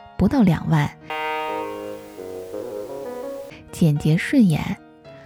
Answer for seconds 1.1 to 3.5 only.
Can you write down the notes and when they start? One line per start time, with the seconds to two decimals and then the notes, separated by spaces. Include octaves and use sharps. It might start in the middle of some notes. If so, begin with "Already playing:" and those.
Already playing: D#3
1.48 G#2
2.17 F#2
2.53 G#2
2.63 B2
2.71 G#2
2.89 C#3
3.05 B3
3.23 C#4